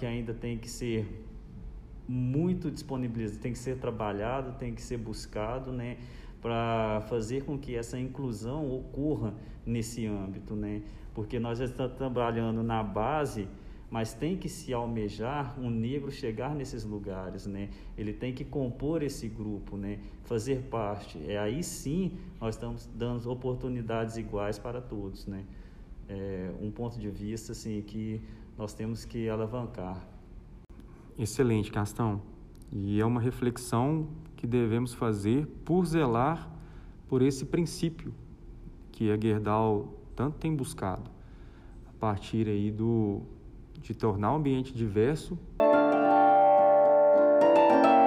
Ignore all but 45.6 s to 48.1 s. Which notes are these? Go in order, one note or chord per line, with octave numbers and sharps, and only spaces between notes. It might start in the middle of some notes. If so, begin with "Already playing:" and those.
Already playing: A3 D4 F4 A5
D3 F5
G5
A3 D4 F4
A5
D3
A3 D4 F4
D3
A3 D4 F4
E3 A#5
A5
A#3 C#4 G5
E5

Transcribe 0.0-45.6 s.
ainda tem que ser muito disponibilizado, tem que ser trabalhado, tem que ser buscado, né, para fazer com que essa inclusão ocorra nesse âmbito, né? Porque nós já estamos trabalhando na base, mas tem que se almejar um negro chegar nesses lugares, né? Ele tem que compor esse grupo, né? Fazer parte. É aí sim nós estamos dando oportunidades iguais para todos, né? É um ponto de vista assim que nós temos que alavancar. Excelente, Castão. E é uma reflexão que devemos fazer por zelar por esse princípio que a Gerdau tanto tem buscado a partir aí do de tornar o ambiente diverso